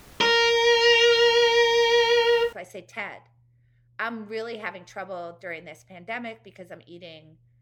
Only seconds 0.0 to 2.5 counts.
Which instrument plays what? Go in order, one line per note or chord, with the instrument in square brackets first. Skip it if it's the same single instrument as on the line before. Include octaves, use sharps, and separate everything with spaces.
[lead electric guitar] A#4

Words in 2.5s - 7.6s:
So I say, Ted, I'm really having trouble during this pandemic because I'm eating